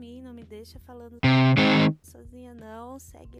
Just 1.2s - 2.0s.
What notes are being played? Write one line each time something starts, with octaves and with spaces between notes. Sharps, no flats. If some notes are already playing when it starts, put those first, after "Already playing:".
C3
D#3 G#3 C4 D#4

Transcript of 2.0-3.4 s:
sozinha não. Segue